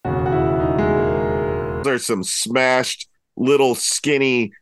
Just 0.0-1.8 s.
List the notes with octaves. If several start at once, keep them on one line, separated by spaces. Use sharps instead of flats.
E1 D#2 C#3 F#4
F#4
E4
D#4
G#3
A#3